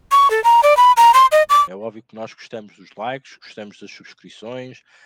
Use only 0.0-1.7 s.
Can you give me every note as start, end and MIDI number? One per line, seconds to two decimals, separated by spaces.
0.12 0.30 85
0.30 0.42 69
0.44 0.61 82
0.63 0.76 74
0.77 0.92 83
0.97 1.11 82
1.14 1.26 84
1.32 1.43 75
1.49 1.61 86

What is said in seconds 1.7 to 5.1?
É óbvio que nós gostamos dos likes, gostamos das subscrições,